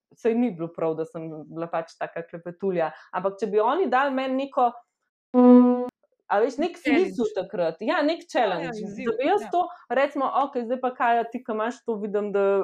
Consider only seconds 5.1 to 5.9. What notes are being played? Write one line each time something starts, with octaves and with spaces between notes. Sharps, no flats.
B3